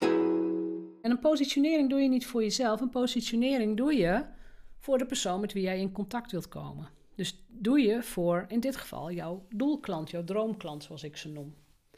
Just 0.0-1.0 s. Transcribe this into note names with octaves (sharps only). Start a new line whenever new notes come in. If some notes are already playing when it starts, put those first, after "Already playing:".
F#3 E4 G#4 B4 G#5